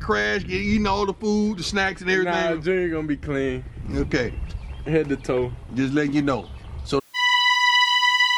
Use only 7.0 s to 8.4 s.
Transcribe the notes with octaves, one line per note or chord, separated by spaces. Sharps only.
B5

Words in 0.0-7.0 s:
crash, get eating all the food, the snacks, and everything. Nah, Junior gonna be clean. Okay. Head to toe. Just letting you know. So